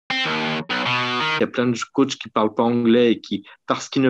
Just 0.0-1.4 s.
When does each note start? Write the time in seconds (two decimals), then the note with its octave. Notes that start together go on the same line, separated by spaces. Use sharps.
0.11 C4
0.26 D#2
0.70 B1
0.86 B2
1.20 D#3